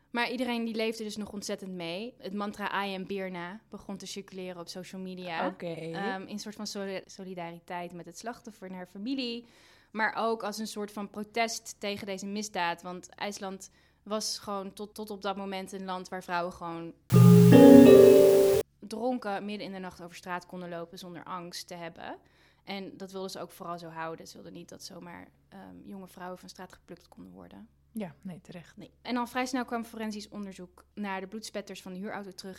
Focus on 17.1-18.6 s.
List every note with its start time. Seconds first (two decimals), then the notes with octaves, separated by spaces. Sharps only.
17.12 B2 F3 G#4
17.52 B3 C#4 G#4 A#4 B4 C#5
17.86 G4 A4 C5 D5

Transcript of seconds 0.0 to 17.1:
Maar iedereen die leefde dus nog ontzettend mee. Het mantra I am Birna begon te circuleren op social media. Oké. Ehm, in een soort van soli- solidariteit met het slachtoffer en haar familie. Maar ook als een soort van protest tegen deze misdaad. Want IJsland was gewoon tot, tot op dat moment een land waar vrouwen gewoon